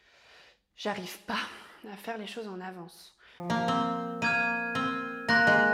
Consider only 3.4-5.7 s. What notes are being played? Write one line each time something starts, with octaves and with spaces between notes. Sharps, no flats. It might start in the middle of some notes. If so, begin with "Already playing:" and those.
Already playing: F3
A#3
C4
A#3 F6 G#6 D#7
C4
A#3 C6 F#6 A#6
G#3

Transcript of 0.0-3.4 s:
j'arrive pas à faire les choses en avance.